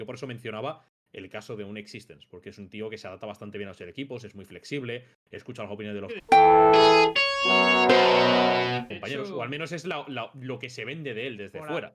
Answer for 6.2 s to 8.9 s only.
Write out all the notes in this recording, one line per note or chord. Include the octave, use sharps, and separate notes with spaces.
E3 A4 G5
G#4
C#5
F#2 F#3 B3
B2 C5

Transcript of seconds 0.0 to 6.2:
Yo por eso mencionaba el caso de un Existence, porque es un tío que se adapta bastante bien a los equipos, es muy flexible, escucha las opiniones de los de